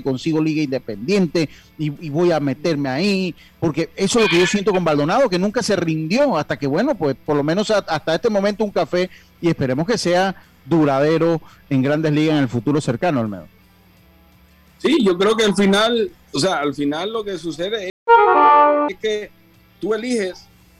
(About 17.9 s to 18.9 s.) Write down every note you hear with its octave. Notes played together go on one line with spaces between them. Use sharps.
A#4
G#4
F#4
D4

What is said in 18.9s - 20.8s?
es que tú eliges,